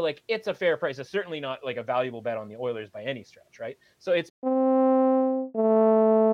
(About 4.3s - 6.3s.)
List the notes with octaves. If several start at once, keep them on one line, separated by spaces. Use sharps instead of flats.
C4
A3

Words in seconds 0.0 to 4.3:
like it's a fair price. It's certainly not like a valuable bet on the Oilers by any stretch, right? So it's